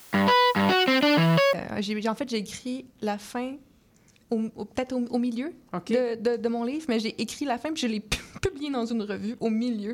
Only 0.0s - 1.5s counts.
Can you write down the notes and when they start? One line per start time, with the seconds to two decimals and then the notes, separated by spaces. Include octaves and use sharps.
0.14 G2
0.28 B4
0.56 G2
0.69 F#4
0.88 C4
1.02 D4
1.17 E3
1.37 C#5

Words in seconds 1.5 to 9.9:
euh, j'ai, en fait, j'ai écrit la fin, au, au- peut-être au, au milieu de, de- de mon livre, mais j'ai écrit la fin, puis je l'ai pu- publié dans une revue au milieu.